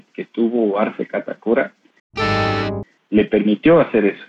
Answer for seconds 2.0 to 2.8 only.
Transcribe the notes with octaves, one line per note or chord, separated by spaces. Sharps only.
G#1 F#2 G3 G#3 D#4 G4 A4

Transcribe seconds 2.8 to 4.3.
le permitió hacer eso.